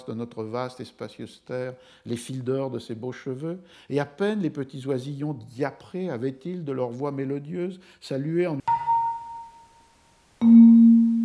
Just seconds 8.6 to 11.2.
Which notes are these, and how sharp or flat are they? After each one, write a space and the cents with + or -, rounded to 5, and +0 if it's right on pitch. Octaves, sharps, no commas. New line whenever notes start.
A#5 -15
A#3 -25